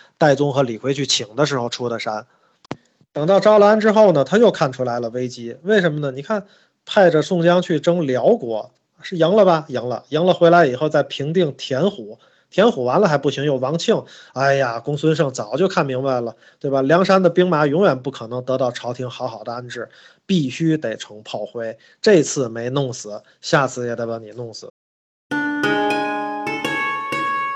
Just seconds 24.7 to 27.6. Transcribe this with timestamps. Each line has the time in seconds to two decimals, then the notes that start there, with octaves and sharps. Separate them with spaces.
25.31 D4
25.63 G#3
25.90 G#5
26.47 A4
26.65 C#5
27.12 C#5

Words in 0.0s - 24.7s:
戴宗和李逵去请的时候出的山。等到招了安之后呢，他又看出来了危机。为什么呢？你看，派着宋江去征辽国，是赢了吧？赢了，赢了回来以后再平定田虎。田虎完了还不行，又王庆。哎呀，公孙胜早就看明白了，对吧？梁山的兵马永远不可能得到朝廷好好的安置，必须得成炮灰。这次没弄死，下次也得把你弄死。